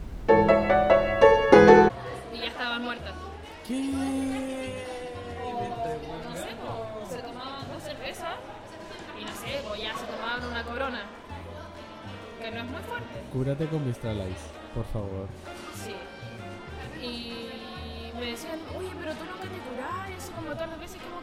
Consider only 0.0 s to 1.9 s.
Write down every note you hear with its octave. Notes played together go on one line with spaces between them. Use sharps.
G#2 E3 A4 C#5
C#5 E5
D5 F#5
C#5 E5
A4 C#5
G#2 E3 G#4 B4
F#4 A4